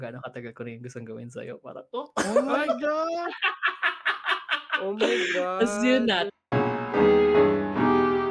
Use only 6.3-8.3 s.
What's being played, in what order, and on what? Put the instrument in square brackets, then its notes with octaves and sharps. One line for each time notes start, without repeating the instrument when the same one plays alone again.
[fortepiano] B1 A#2 G#3 C#4
[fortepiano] D#2 D#3 G3 B3 G4 [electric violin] G#4
[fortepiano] G2 E3 G#3 C#4
[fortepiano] E2 B2 G#3 D#4 G#4 [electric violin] G4